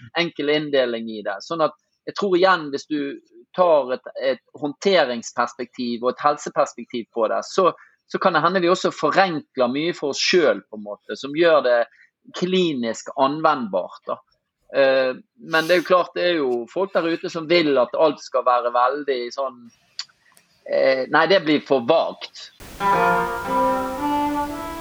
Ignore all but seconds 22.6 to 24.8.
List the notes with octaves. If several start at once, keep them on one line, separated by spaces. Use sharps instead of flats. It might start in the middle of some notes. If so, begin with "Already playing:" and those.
G3
F3 A#3
G3 C4
D4
E4